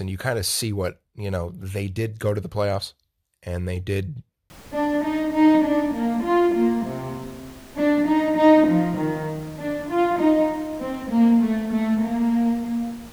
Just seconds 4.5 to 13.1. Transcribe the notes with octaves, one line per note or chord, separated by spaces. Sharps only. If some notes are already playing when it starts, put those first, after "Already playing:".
D4
D#4
D#4
D4
A#3
F4
A#3
C3
D4
D#4
D#4
F3
D#3
D4
F4
D#4
C4
A#3
A3
A3
A#3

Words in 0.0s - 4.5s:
And you kind of see what, you know, they did go to the playoffs and they did